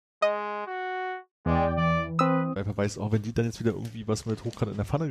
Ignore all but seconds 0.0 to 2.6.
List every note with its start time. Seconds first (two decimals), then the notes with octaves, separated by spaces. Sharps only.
0.22 G#3 D#5
0.67 F#4
1.46 E2 G#3 D5 G5
1.77 E3 D5
2.19 C4 B4 D#6 E6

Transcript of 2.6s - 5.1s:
einfach weißt, auch wenn die dann jetzt wieder irgendwie was mit Hochgrad in der Pfanne